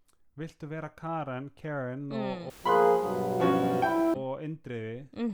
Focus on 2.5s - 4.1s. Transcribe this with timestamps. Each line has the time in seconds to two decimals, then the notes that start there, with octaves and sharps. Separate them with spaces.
2.65 F3 A#3 G#4 B5 C6 F#6
3.03 G2 B2 F#3
3.40 F3 C#4 F#4
3.82 E4 G5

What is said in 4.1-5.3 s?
og Indriði -hmm.